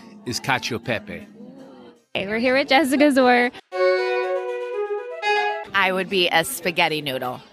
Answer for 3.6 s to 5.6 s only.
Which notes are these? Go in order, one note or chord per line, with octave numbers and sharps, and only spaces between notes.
F#4 C#5
B4
C#5
B4
B4
B4
G#4
G#4
B4
E5
G#4 G#5
F#5
E5